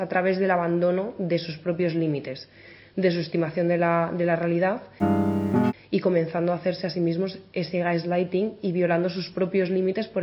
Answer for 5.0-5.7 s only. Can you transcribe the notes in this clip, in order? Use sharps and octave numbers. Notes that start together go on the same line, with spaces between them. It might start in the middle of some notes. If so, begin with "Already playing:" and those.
Already playing: G2 E3 G#3 F5
B2 G#3